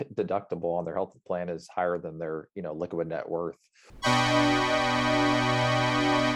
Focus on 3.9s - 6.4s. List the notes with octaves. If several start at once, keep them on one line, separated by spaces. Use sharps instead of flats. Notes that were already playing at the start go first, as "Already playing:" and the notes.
B2 D4 D#5 G5 B5 C#6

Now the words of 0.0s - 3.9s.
deductible on their health plan is higher than their you know liquid net worth.